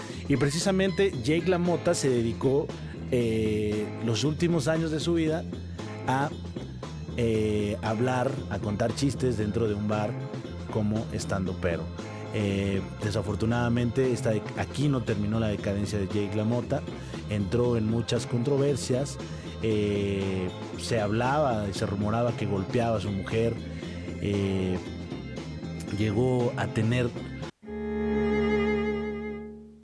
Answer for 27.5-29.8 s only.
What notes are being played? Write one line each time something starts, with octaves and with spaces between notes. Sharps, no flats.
D2 G#4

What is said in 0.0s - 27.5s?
Y precisamente Jake LaMotta se dedicó eh, los últimos años de su vida a eh, hablar, a contar chistes dentro de un bar como estandopero. Eh, desafortunadamente esta, aquí no terminó la decadencia de Jake LaMotta, entró en muchas controversias eh, se hablaba y se rumoraba que golpeaba a su mujer. Eh, llegó a tener